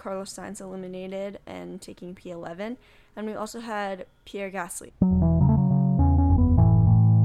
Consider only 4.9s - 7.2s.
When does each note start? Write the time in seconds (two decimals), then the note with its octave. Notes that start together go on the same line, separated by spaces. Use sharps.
5.02 F#3
5.11 E1
5.22 E3
5.41 C#3 F#3
5.49 A3
5.57 F#3
5.70 C#3
5.98 E2 C#4
6.18 C#4
6.28 F#1
6.38 B3
6.57 A2 E3
6.87 A2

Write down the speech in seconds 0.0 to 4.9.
Carlos Sainz eliminated and taking P11, and we also had Pierre Gasly